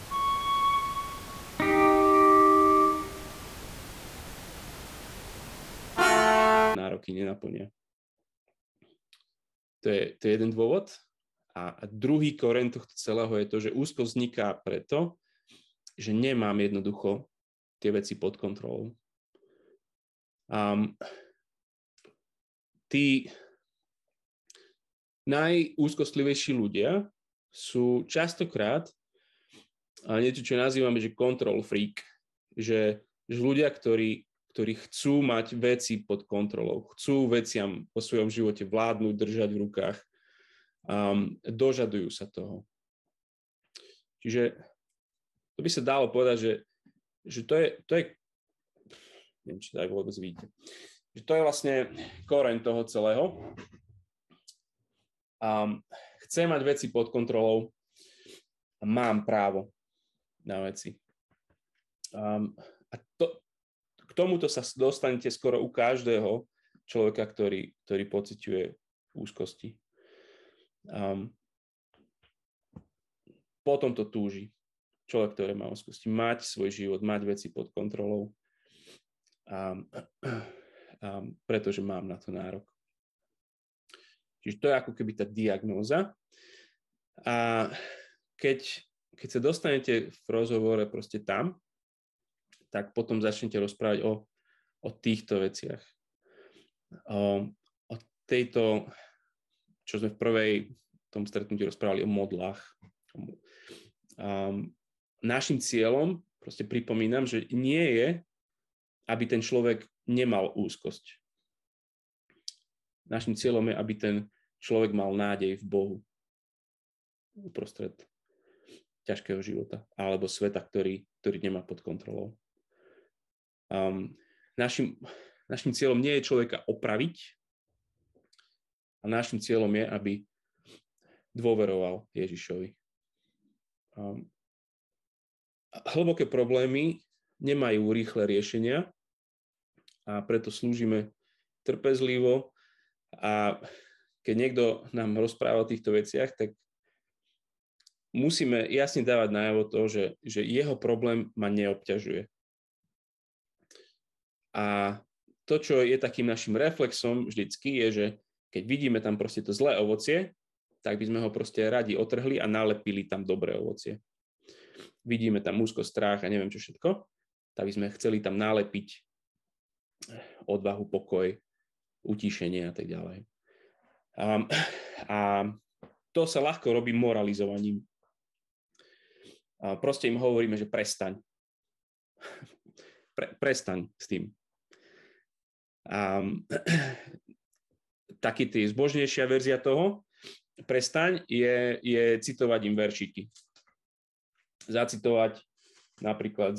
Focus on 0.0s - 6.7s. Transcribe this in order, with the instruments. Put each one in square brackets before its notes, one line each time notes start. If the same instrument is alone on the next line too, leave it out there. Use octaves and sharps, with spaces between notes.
[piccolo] C#6
[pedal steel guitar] D#4 G4
[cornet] A3 [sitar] F4 F#4